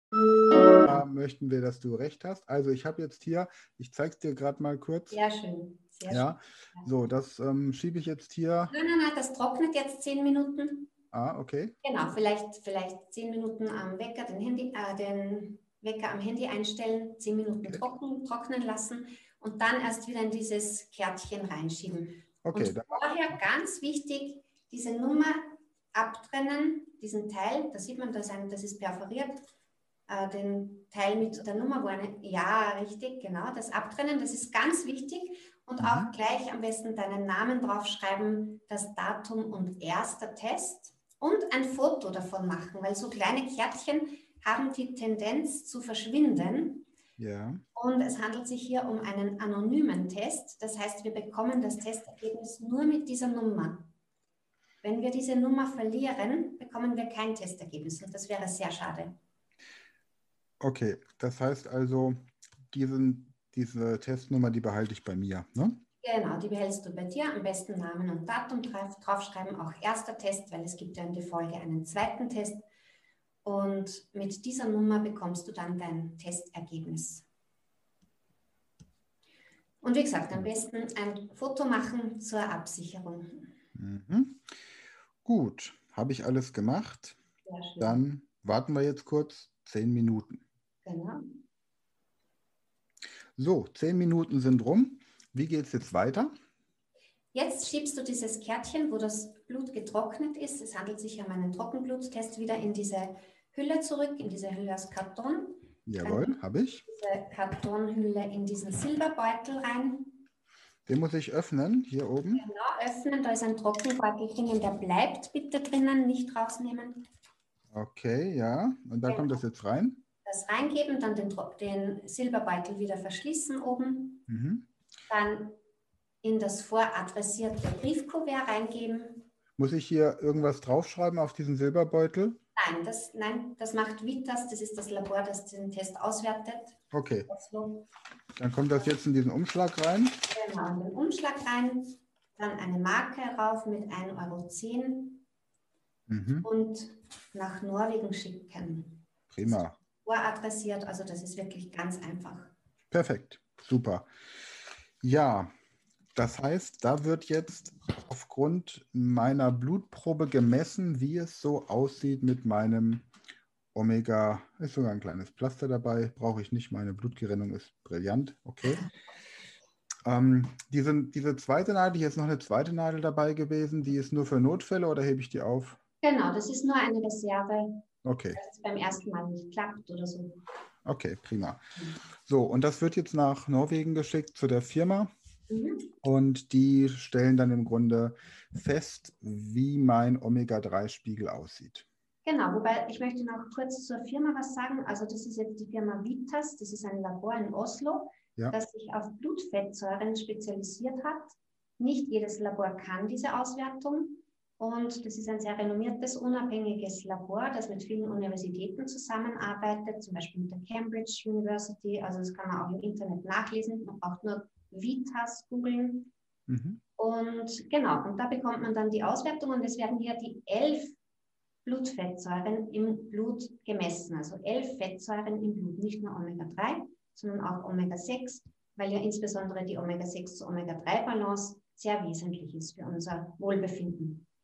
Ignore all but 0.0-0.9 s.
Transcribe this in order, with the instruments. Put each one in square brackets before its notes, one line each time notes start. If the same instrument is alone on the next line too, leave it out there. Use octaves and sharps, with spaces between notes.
[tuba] A3 [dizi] E6
[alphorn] F#3 [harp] D#4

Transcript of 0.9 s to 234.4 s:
Da möchten wir, dass du recht hast. Also ich habe jetzt hier, ich zeige es dir gerade mal kurz. Sehr schön. Sehr ja, schön. so, das ähm, schiebe ich jetzt hier. Nein, nein, nein, das trocknet jetzt zehn Minuten. Ah, okay. Genau, vielleicht, vielleicht zehn Minuten am Wecker, den, Handy, äh, den Wecker am Handy einstellen, zehn Minuten okay. trocken, trocknen lassen und dann erst wieder in dieses Kärtchen reinschieben. Okay, und vorher ganz wichtig, diese Nummer abtrennen, diesen Teil, da sieht man, das ist perforiert, äh, den Teil mit der Nummer, wo eine, ja, richtig, genau, das abtrennen, das ist ganz wichtig und mhm. auch gleich am besten deinen Namen draufschreiben, das Datum und erster Test und ein Foto davon machen, weil so kleine Kärtchen haben die Tendenz zu verschwinden. Ja. Und es handelt sich hier um einen anonymen Test. Das heißt, wir bekommen das Testergebnis nur mit dieser Nummer. Wenn wir diese Nummer verlieren, bekommen wir kein Testergebnis und das wäre sehr schade. Okay, das heißt also, diesen, diese Testnummer, die behalte ich bei mir, ne? Genau, die behältst du bei dir. Am besten Namen und Datum drauf, draufschreiben, auch erster Test, weil es gibt ja in der Folge einen zweiten Test. Und mit dieser Nummer bekommst du dann dein Testergebnis. Und wie gesagt, am besten ein Foto machen zur Absicherung. Mhm. Gut, habe ich alles gemacht. Dann warten wir jetzt kurz zehn Minuten. Genau. So, zehn Minuten sind rum. Wie geht es jetzt weiter? Jetzt schiebst du dieses Kärtchen, wo das Blut getrocknet ist. Es handelt sich um einen Trockenbluttest, wieder in diese Hülle zurück, in diese Hülle aus Karton. Jawohl, habe ich. Diese Kartonhülle in diesen Silberbeutel rein. Den muss ich öffnen, hier oben. Genau, öffnen. Da ist ein Trockenbeutel drinnen, der bleibt bitte drinnen, nicht rausnehmen. Okay, ja. Und da genau. kommt das jetzt rein. Das reingeben, dann den, den Silberbeutel wieder verschließen oben. Mhm. Dann in das voradressierte Briefkuvert reingeben. Muss ich hier irgendwas draufschreiben auf diesen Silberbeutel? Nein, das, nein, das macht Vitas, das ist das Labor, das den Test auswertet. Okay. Dann kommt das jetzt in diesen Umschlag rein. Genau, in den Umschlag rein. Dann eine Marke rauf mit 1,10 Euro mhm. und nach Norwegen schicken. Prima. Voradressiert, also das ist wirklich ganz einfach. Perfekt, super. Ja, das heißt, da wird jetzt aufgrund meiner Blutprobe gemessen, wie es so aussieht mit meinem Omega. Ist sogar ein kleines Pflaster dabei, brauche ich nicht. Meine Blutgerinnung ist brillant. Okay. Ähm, diese, diese zweite Nadel, hier ist noch eine zweite Nadel dabei gewesen, die ist nur für Notfälle oder hebe ich die auf? Genau, das ist nur eine Reserve. Okay. Dass es beim ersten Mal nicht klappt oder so. Okay, prima. So, und das wird jetzt nach Norwegen geschickt zu der Firma. Mhm. Und die stellen dann im Grunde fest, wie mein Omega-3-Spiegel aussieht. Genau, wobei ich möchte noch kurz zur Firma was sagen. Also das ist jetzt die Firma Vitas, das ist ein Labor in Oslo, ja. das sich auf Blutfettsäuren spezialisiert hat. Nicht jedes Labor kann diese Auswertung. Und das ist ein sehr renommiertes, unabhängiges Labor, das mit vielen Universitäten zusammenarbeitet, zum Beispiel mit der Cambridge University. Also das kann man auch im Internet nachlesen. Man braucht nur Vitas googeln. Mhm. Und genau, und da bekommt man dann die Auswertung und es werden hier die elf Blutfettsäuren im Blut gemessen. Also elf Fettsäuren im Blut, nicht nur Omega-3, sondern auch Omega-6, weil ja insbesondere die Omega-6 zu Omega-3-Balance sehr wesentlich ist für unser Wohlbefinden.